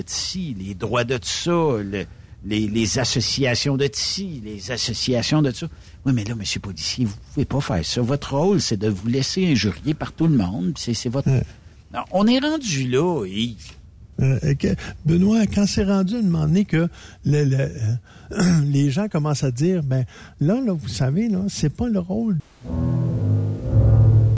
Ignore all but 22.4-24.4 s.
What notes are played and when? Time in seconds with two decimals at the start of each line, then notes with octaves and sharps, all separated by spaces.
22.63 B1 E2
23.08 G#1 A2
23.63 G1 C2 A2